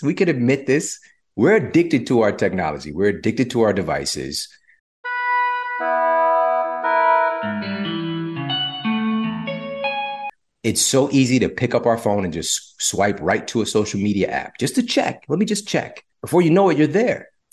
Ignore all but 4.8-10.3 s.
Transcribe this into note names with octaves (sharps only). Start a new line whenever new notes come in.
B4 B5
B3 E4
E4 A#4 B4
G#2
G3
E3
C#3
F#5
A3
E2
C#5
G#5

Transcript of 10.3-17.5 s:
it's so easy to pick up our phone and just swipe right to a social media app just to check. Let me just check. Before you know it, you're there.